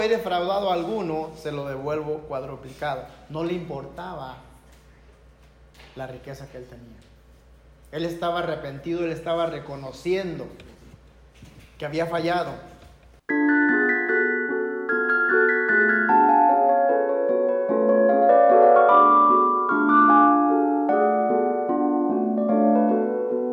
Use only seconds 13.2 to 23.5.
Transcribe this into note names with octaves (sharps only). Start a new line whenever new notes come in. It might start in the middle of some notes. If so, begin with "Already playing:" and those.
D4 F4 A4 G#6 B6
F#6 A6
B3 F4 G#4 F#6 A6
G#6 B6
B3 F#4 A4 F#6 A6
C#4 F#4 A4
B3 F4 A4 F6 G#6
F6 G#6
B3 F#4 A4 F#6 A6
G#6 B6
A3 F4 G#4 F#6 A6
F6 G#6
B3 D4 F#4 F#5 A5
F5 G#5
C#4 G#4 C#5 F5
C#5
C#4 F4 A4 B4
C#5
B3 F#4 A4 C#5
B4
A3 C#4 F4 A4 C#5
C#5
C#4 G#4 C#5 F5
F5
B4 D5
B3 F#4 A4 C#5 F5
D5 F#5
C#6 F6
A3 D4 G#4 B5 D6
B3 F#4 A4
A3 D4 F4 G#4 C#6 F6
D6 F#6
D4 F4 G#4 F5 G#5
D4 F#4 A4
A3 F4 G#4 D5 F#5
B3 F#4 A4
B3 D4 F4
A3 C#4 F#4
D5
A3 D4 F4 A4 C#5 F5
B4
B3 F#4 A4 B4
B3 F#4 A4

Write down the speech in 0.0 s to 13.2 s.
he defraudado a alguno, se lo devuelvo cuadruplicado. No le importaba la riqueza que él tenía. Él estaba arrepentido, él estaba reconociendo que había fallado.